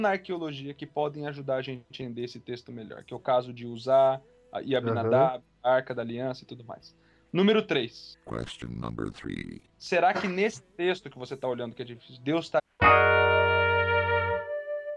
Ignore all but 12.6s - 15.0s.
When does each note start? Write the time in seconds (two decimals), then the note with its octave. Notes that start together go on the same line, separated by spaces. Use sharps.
12.82 F#2 F#4 G#4 A#4 D5 D#5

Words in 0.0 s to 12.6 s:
na arqueologia que podem ajudar a gente a entender esse texto melhor, que é o caso de Uzá e Abinadab, uhum. a Arca da Aliança e tudo mais. Número 3. Será que nesse texto que você está olhando que é difícil, Deus está